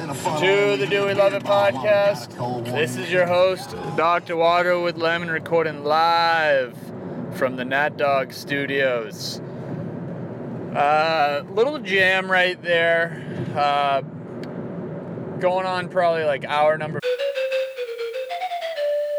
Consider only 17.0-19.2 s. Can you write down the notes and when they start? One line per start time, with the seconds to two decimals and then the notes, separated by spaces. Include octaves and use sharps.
17.03 B4
17.19 C#5
17.35 C5
17.51 C5
17.77 B4
17.87 A#4
17.98 A#4
18.13 C5
18.29 F5
18.40 F#5
18.50 F5
18.61 E5
18.76 D5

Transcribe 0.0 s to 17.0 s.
in a funnel to the Do We Love It ball on, got a podcast. This is your host, Dr. Water with Lemon, recording live from the Nat Dog Studios. Uh, little jam right there. Uh, going on probably like hour number